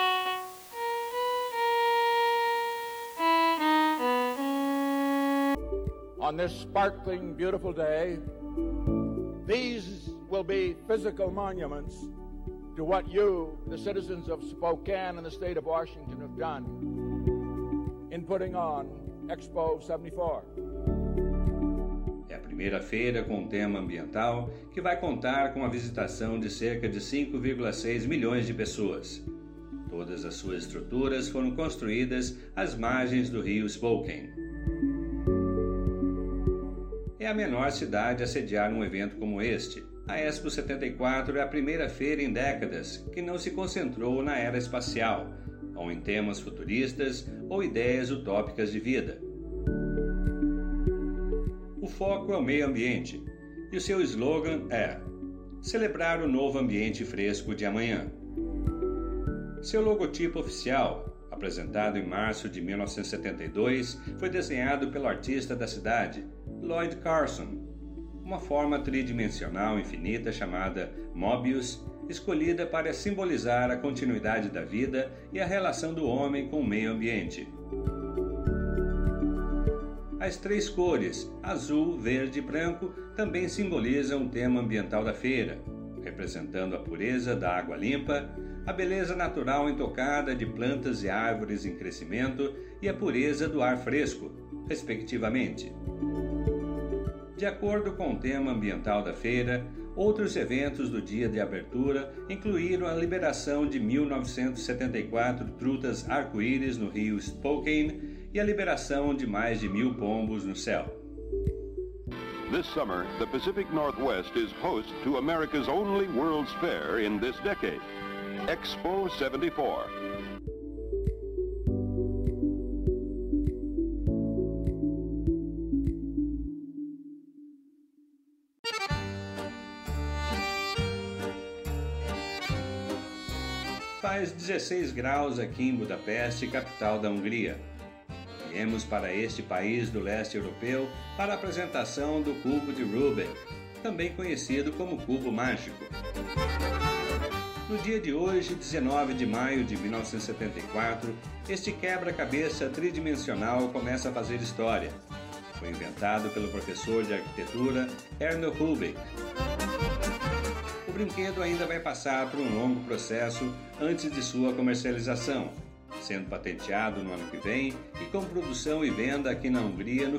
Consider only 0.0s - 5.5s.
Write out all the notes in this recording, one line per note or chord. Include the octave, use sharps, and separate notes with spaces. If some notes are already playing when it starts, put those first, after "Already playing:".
Already playing: F#4
A#4
B4
A#4
E4
D#4
B3
C#4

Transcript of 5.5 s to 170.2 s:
on this sparkling, beautiful day. These will be physical monuments to what you, the citizens of Spokane and the state of Washington, have done in putting on Expo 74. É a primeira feira com tema ambiental que vai contar com a visitação de cerca de 5,6 milhões de pessoas. Todas as suas estruturas foram construídas às margens do rio Spokane é a menor cidade a sediar um evento como este. A Expo 74 é a primeira feira em décadas que não se concentrou na era espacial, ou em temas futuristas ou ideias utópicas de vida. O foco é o meio ambiente e o seu slogan é Celebrar o novo ambiente fresco de amanhã. Seu logotipo oficial, apresentado em março de 1972, foi desenhado pelo artista da cidade, Lloyd Carson, uma forma tridimensional infinita chamada Mobius, escolhida para simbolizar a continuidade da vida e a relação do homem com o meio ambiente. As três cores, azul, verde e branco, também simbolizam o tema ambiental da feira, representando a pureza da água limpa, a beleza natural intocada de plantas e árvores em crescimento e a pureza do ar fresco, respectivamente. De acordo com o tema ambiental da feira, outros eventos do dia de abertura incluíram a liberação de 1974 trutas arco-íris no rio Spokane e a liberação de mais de mil pombos no céu. This summer, the Pacific Northwest is host to America's only World's Fair in this decade, Expo 74. Faz 16 graus aqui em Budapeste, capital da Hungria. Viemos para este país do leste europeu para a apresentação do cubo de Rubik, também conhecido como cubo mágico. No dia de hoje, 19 de maio de 1974, este quebra-cabeça tridimensional começa a fazer história. Foi inventado pelo professor de arquitetura Erno Rubik brinquedo ainda vai passar por um longo processo antes de sua comercialização, sendo patenteado no ano que vem e com produção e venda aqui na Hungria no